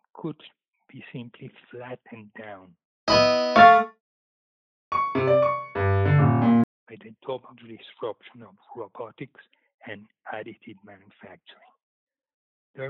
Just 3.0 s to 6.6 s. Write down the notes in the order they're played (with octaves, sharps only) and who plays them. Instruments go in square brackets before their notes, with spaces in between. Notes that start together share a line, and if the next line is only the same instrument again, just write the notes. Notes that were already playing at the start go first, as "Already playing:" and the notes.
[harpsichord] B3 B4 D#5 [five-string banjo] E4
[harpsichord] A3 [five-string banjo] F5 [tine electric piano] C#6 F6 A6
[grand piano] C#6
C3
D5
C#6
G2
D3
D#1
A#2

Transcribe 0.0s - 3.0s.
could be simply flattened down